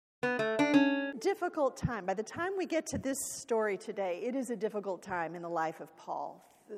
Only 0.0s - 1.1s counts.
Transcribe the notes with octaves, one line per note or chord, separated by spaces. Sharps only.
B3
A3
D4
C#4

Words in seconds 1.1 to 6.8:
difficult time. By the time we get to this story today, it is a difficult time in the life of Paul.